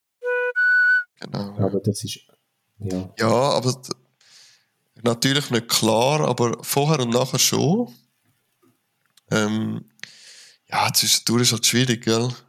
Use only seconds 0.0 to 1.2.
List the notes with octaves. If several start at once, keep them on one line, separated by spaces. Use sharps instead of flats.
B4
F#6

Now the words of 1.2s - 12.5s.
genau. Aber das ist, ja, Ja, aber natürlich nicht klar, aber vorher und nachher schon. Ähm, ja, zwischendurch ist halt schwierig, gell,